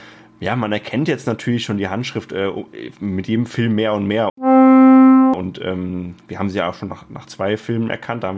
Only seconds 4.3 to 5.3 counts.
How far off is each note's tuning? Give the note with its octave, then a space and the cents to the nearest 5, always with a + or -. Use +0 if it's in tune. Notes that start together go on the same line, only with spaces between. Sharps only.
C4 +5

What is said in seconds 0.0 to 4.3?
ja, man erkennt jetzt natürlich schon die Handschrift äh, mit jedem Film mehr und mehr.